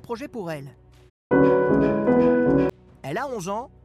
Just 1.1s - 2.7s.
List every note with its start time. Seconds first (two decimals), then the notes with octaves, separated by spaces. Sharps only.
1.31 D3 F#3 C#4 B4
1.69 E3 G#3 C#4
2.07 E3 B3 B4
2.46 D3 F#3 C#4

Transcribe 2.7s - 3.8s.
Elle a 11 ans,